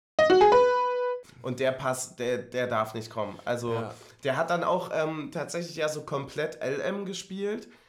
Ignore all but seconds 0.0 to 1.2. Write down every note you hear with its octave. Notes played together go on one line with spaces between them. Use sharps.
D#5
F#4
G#4
B4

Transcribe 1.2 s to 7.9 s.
Und der Pass, der, der darf nicht kommen. Also Ja. der hat dann auch ähm, tatsächlich ja so komplett LM gespielt.